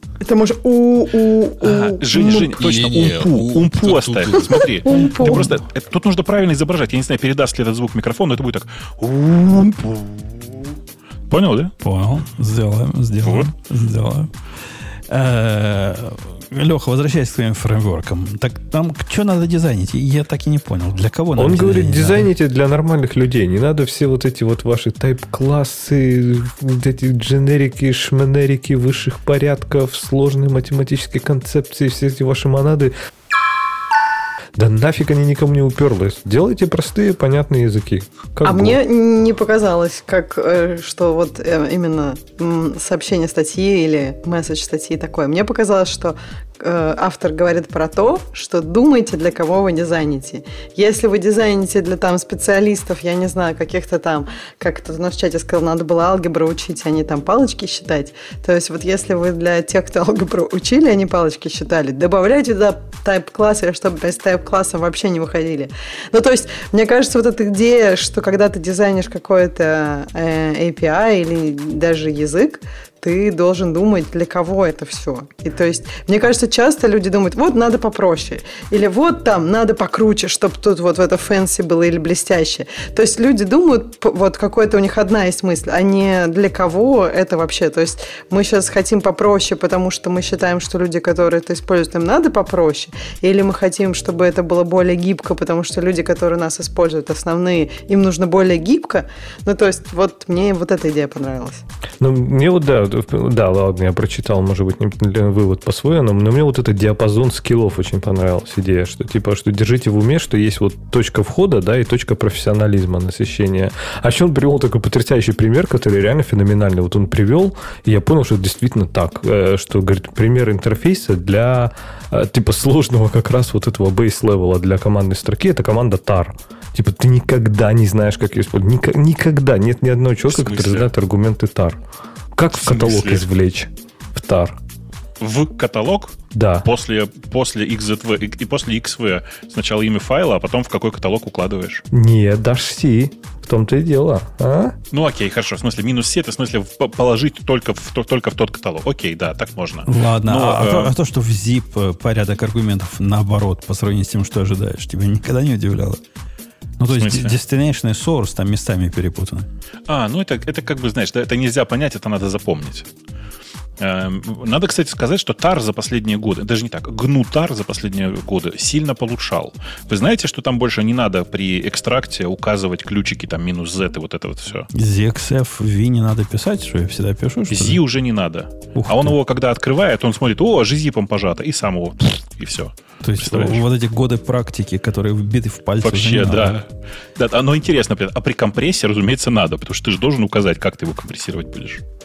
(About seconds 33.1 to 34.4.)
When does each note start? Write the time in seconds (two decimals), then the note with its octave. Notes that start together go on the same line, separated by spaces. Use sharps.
33.31 C6 C#6 E6 G#6 D7
33.91 A5 F#6 A6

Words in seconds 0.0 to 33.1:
Это может у у у а, Жень, Жень, точно, умпу, умпу оставь. Смотри, просто тут нужно правильно изображать. Я не знаю, передаст ли этот звук микрофон, но это будет так. Умпу. Понял, да? Понял. Сделаем, сделаем, сделаем. Леха, возвращаясь к своим фреймворкам. Так там что надо дизайнить? Я так и не понял. Для кого надо Он говорит, дизайните для нормальных людей. Не надо все вот эти вот ваши тайп-классы, вот эти дженерики, шменерики высших порядков, сложные математические концепции, все эти ваши монады.